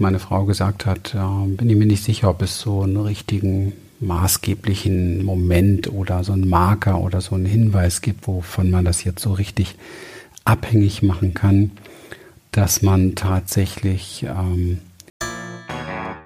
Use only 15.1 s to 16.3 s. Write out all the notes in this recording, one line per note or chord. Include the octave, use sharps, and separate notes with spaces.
A#2 F3 E4 D6 A6
D#2 B2 C#5 G#6
F#2 A2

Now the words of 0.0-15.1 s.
meine Frau gesagt hat, äh, bin ich mir nicht sicher, ob es so einen richtigen maßgeblichen Moment oder so einen Marker oder so einen Hinweis gibt, wovon man das jetzt so richtig abhängig machen kann, dass man tatsächlich ähm,